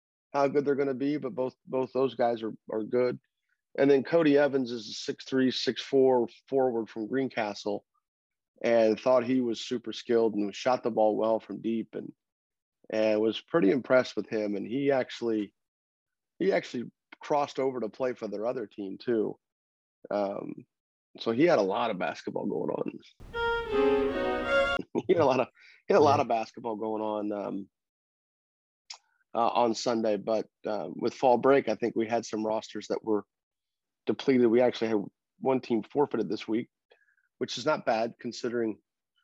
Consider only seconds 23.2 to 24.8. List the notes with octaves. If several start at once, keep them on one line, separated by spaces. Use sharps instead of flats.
A#4
C4 C#4 G#4 A4
B3 D#4 F#4 C#5
C#5 F5